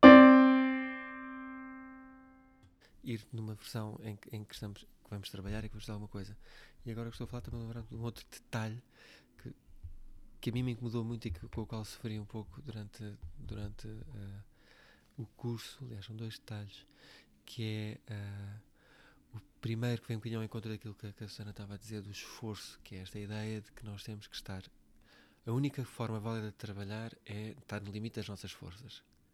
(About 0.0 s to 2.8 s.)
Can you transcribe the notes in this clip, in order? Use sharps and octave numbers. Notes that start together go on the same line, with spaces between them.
C4 D5